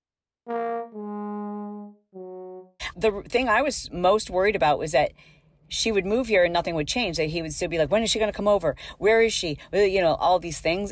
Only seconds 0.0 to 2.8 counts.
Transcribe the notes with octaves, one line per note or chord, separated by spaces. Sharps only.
A#3
G#3
F#3